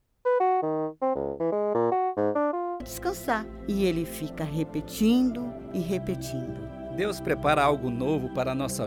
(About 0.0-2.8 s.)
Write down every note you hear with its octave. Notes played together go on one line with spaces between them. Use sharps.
B4
F#4
D#3
C4
C#2
E3
G#3
A#2
F#4
G#2
D4
F4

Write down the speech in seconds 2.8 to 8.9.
descansar. E ele fica repetindo e repetindo Deus prepara algo novo para a nossa